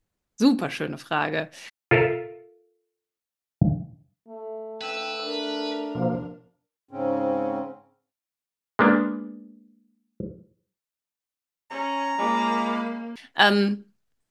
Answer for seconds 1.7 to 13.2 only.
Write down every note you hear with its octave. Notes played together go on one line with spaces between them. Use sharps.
F4 A4 A#4 E5 F5
A3
B4 G5 E6
D4 A#4
B2 F3 A#3
G#2 C#3 C4 C#4
G#3 A#3 B3 D4
C#4 A#5
G#3 A#3 F4 B5 D6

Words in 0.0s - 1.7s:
Super schöne Frage.